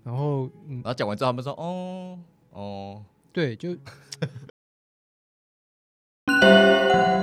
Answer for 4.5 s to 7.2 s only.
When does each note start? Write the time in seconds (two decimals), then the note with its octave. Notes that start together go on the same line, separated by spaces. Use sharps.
6.28 C#4 F#6 F7
6.42 G3 G4 C5 E5 F#7
6.90 F#3 F#5